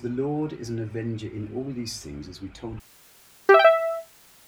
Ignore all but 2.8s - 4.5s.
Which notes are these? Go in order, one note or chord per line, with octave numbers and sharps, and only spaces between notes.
G4
E5
G5
E5